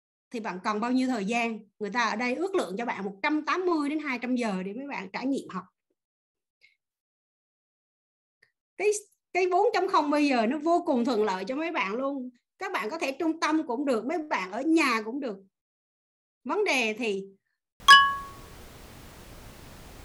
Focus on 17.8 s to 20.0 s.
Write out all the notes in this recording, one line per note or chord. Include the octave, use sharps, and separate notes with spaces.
C#6 G#6 F#7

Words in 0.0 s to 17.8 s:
thì bạn cần bao nhiêu thời gian? Người ta ở đây ước lượng cho bạn 180 đến 200 giờ để mấy bạn trải nghiệm học. Cái cái 4.0 bây giờ nó vô cùng thuận lợi cho mấy bạn luôn. Các bạn có thể trung tâm cũng được, mấy bạn ở nhà cũng được. Vấn đề thì